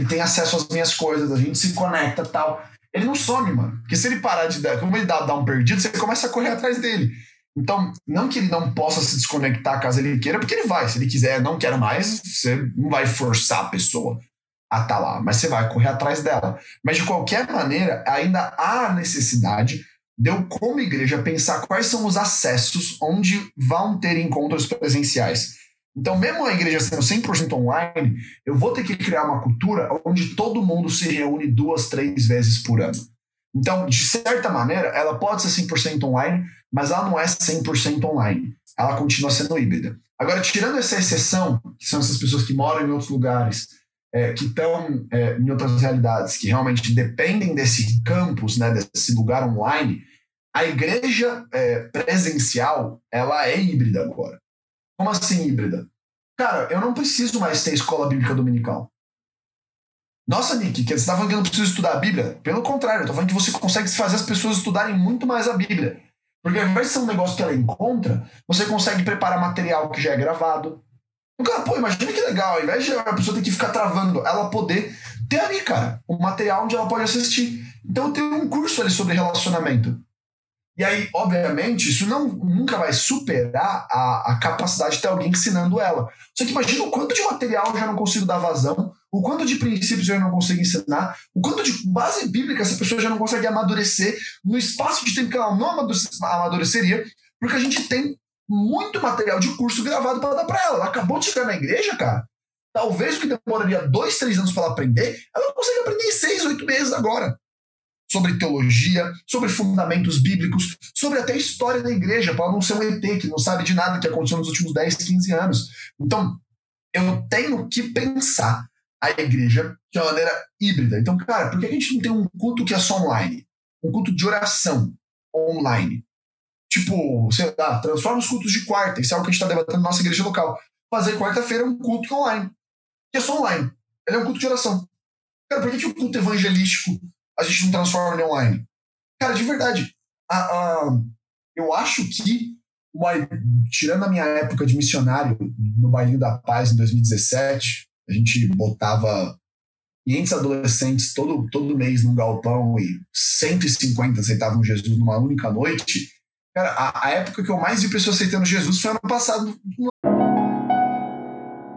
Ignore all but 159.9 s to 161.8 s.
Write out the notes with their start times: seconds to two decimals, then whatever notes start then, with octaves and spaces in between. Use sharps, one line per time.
160.04 C#2 B2 G#3 D#4 E5
160.20 F#5
160.37 G#5
160.70 F#5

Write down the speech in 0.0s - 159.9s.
tem acesso às minhas coisas, a gente se conecta tal. ele não some, mano. Porque se ele parar de dar, como ele dá, dá um perdido, você começa a correr atrás dele. Então, não que ele não possa se desconectar caso ele queira, porque ele vai. Se ele quiser, não quero mais, você não vai forçar a pessoa a estar tá lá, mas você vai correr atrás dela. Mas de qualquer maneira, ainda há necessidade de eu, como igreja, pensar quais são os acessos onde vão ter encontros presenciais. Então, mesmo a igreja sendo 100% online, eu vou ter que criar uma cultura onde todo mundo se reúne duas, três vezes por ano. Então, de certa maneira, ela pode ser 100% online, mas ela não é 100% online. Ela continua sendo híbrida. Agora, tirando essa exceção, que são essas pessoas que moram em outros lugares, é, que estão é, em outras realidades, que realmente dependem desse campus, né, desse lugar online, a igreja é, presencial ela é híbrida agora. Como assim híbrida? Cara, eu não preciso mais ter escola bíblica dominical. Nossa, Nick, você está falando que eu não preciso estudar a Bíblia? Pelo contrário, eu tô falando que você consegue fazer as pessoas estudarem muito mais a Bíblia. Porque ao invés de ser um negócio que ela encontra, você consegue preparar material que já é gravado. Cara, pô, imagina que legal, ao invés de a pessoa ter que ficar travando, ela poder ter ali, cara, um material onde ela pode assistir. Então tenho um curso ali sobre relacionamento. E aí, obviamente, isso não, nunca vai superar a, a capacidade de ter alguém ensinando ela. Só que imagina o quanto de material eu já não consigo dar vazão, o quanto de princípios eu não consigo ensinar, o quanto de base bíblica essa pessoa já não consegue amadurecer no espaço de tempo que ela não amadureceria, porque a gente tem muito material de curso gravado para dar para ela. Ela acabou de chegar na igreja, cara. Talvez o que demoraria dois, três anos para ela aprender, ela consegue aprender em seis, oito meses agora sobre teologia, sobre fundamentos bíblicos, sobre até história da igreja, para não ser um ET que não sabe de nada que aconteceu nos últimos 10, 15 anos. Então, eu tenho que pensar a igreja de uma maneira híbrida. Então, cara, por que a gente não tem um culto que é só online? Um culto de oração online. Tipo, sei lá, transforma os cultos de quarta, isso é algo que a gente está debatendo na nossa igreja local. Fazer quarta-feira um culto online, que é só online. Ele é um culto de oração. Cara, por que, que o culto evangelístico a gente não transforma em online? Cara, de verdade, a, a, eu acho que, uma, tirando a minha época de missionário no Bailinho da Paz em 2017, a gente botava 500 adolescentes todo, todo mês num galpão e 150 aceitavam Jesus numa única noite. Cara, a, a época que eu mais vi pessoas aceitando Jesus foi ano passado no